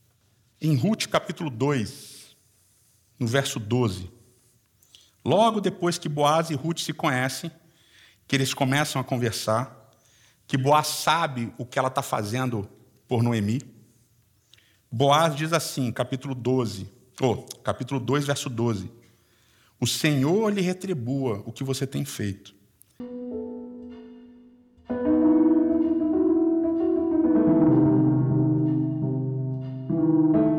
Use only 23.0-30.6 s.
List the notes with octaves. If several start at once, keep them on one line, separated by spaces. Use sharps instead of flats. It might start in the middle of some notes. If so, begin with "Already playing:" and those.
Already playing: B3
A4
B3
D#4
E4
D#4
E4
D#4
E4
F#4
E4
E4
F#4
E4
D#4
B3
A3
E3
D#3
C3
C3
C3
D#3
D#3
C3
D#3
C3
E3
D#3
A3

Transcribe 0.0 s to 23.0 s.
Em Ruth, capítulo 2, no verso 12, logo depois que Boaz e Ruth se conhecem, que eles começam a conversar, que Boaz sabe o que ela está fazendo por Noemi. Boaz diz assim, capítulo 12, ou oh, capítulo 2, verso 12: O Senhor lhe retribua o que você tem feito